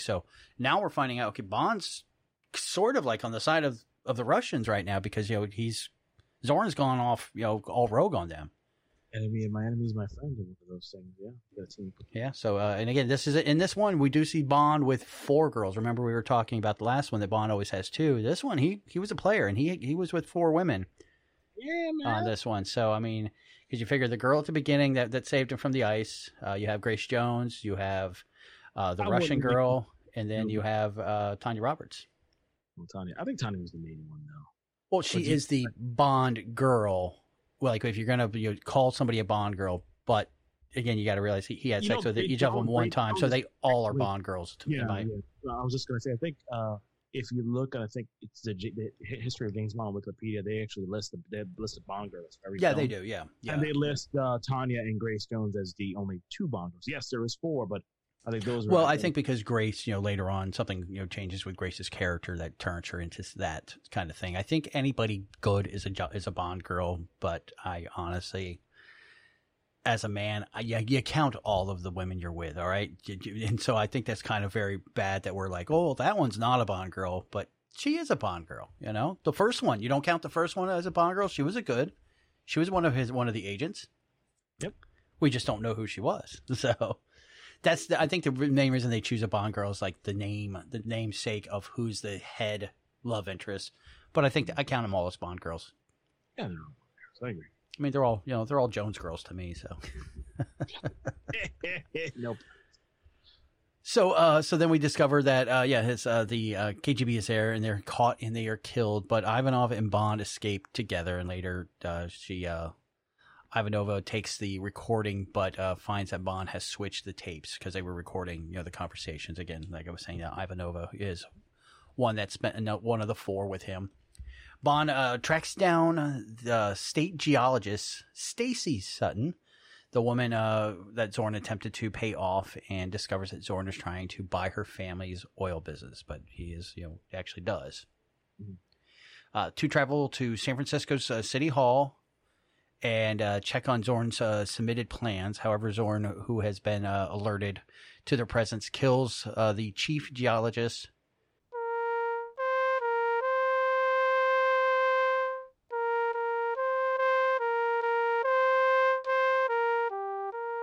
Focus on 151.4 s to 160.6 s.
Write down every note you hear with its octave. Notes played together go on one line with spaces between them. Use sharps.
A#4
C5
A#4
C5
A#4
A#4
C5
C5
A#4
A#4
C5
C5
A#4
G4
A#4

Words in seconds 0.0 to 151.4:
So now we're finding out, okay, Bond's sort of like on the side of of the Russians right now because you know he's Zorn's gone off you know all rogue on them. Enemy and my enemy is my friend, one of those things. Yeah, Yeah. So, uh, and again, this is in this one we do see Bond with four girls. Remember, we were talking about the last one that Bond always has two. This one, he he was a player, and he he was with four women. Yeah, man. On this one, so I mean, because you figure the girl at the beginning that that saved him from the ice. Uh, you have Grace Jones. You have uh, the I Russian girl, and then you have uh, Tanya Roberts. Well, Tanya, I think Tanya was the main one though. Well, she is the Bond girl. Well, like if you're gonna you know, call somebody a Bond girl, but again, you got to realize he, he had you sex know, with each of them one time, so they all are Bond girls. Yeah, my, yeah. I was just gonna say, I think uh, if you look, I think it's the, the, history of James Bond Wikipedia. They actually list the they listed Bond girls. every yeah, film. they do. Yeah, yeah, and they list uh, Tanya and Grace Jones as the only two Bond girls. Yes, there is four, but I think those. well, I think because Grace, you know, later on something you know changes with Grace's character that turns her into that kind of thing. I think anybody good is a is a Bond girl, but I honestly, as a man, I, you, you count all of the women you're with, all right, and so I think that's kind of very bad that we're like, oh, that one's not a Bond girl, but she is a Bond girl. You know, the first one, you don't count the first one as a Bond girl. She was a good. She was one of his one of the agents. Yep. We just don't know who she was. So that's the, I think the main reason they choose a Bond girl is like the name, the namesake of who's the head love interest. But I think I count them all as Bond girls. Yeah, they're all girls. I agree. I mean, they're all you know, they're all Jones girls to me. So. nope. So, uh, so then we discover that, uh, yeah, his, uh, the, uh, KGB is there and they're caught and they are killed, but Ivanov and Bond escape together and later, uh, she, uh, Ivanova takes the recording, but uh, finds that Bond has switched the tapes because they were recording, you know, the conversations again. Like I was saying, that Ivanova is one that spent one of the four with him. Bond uh, tracks down the state geologist Stacy Sutton, the woman uh, that Zorn attempted to pay off, and discovers that Zorn is trying to buy her family's oil business, but he is, you know, actually does. Mm-hmm. uh, to travel to San Francisco's uh, City Hall and uh, check on Zorn's uh, submitted plans. However, Zorn, who has been uh, alerted to their presence, kills uh, the chief geologist